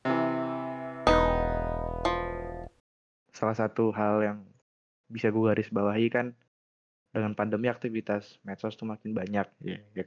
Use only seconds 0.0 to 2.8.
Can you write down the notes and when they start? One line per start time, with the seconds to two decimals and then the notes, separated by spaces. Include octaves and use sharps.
0.05 C3 E3
1.07 E1 B3 D#4
2.05 F3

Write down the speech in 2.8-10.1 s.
salah satu hal yang bisa gue garis bawahi kan dengan pandemi aktivitas medsos tuh makin banyak ya, ya